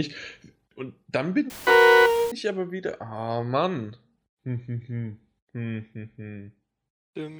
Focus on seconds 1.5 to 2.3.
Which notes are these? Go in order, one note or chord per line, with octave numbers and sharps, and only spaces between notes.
F#4 A#4 B4